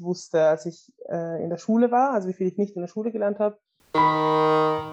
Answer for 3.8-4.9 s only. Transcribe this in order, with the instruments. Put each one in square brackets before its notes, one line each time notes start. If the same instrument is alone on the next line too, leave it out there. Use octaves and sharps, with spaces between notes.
[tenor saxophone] D#3 [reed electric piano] A#4 B5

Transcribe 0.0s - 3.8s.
wusste, als ich äh, in der Schule war, also wie viel ich nicht in der Schule gelernt habe,